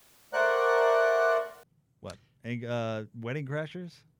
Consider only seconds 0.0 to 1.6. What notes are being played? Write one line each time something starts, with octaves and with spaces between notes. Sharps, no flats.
A3 A#4 C5 D5 F#5 F#6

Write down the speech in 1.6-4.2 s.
what? Ang- Uh, Wedding Crashers?